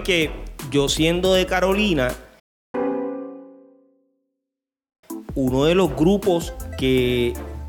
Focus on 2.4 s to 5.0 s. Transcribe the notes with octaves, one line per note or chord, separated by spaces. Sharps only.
B3 C#4 G4 B4 C5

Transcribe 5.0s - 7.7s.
uno de los grupos que